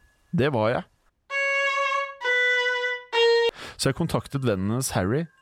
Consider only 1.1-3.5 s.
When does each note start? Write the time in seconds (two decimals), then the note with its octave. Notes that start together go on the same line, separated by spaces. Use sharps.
1.31 C#5
2.22 B4
3.13 A#4